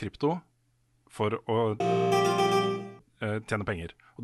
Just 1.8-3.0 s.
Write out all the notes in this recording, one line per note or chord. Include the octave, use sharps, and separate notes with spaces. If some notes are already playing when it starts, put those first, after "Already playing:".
Already playing: C2 A#2 F3
G4
F4
G4
G4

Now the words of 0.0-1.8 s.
krypto for å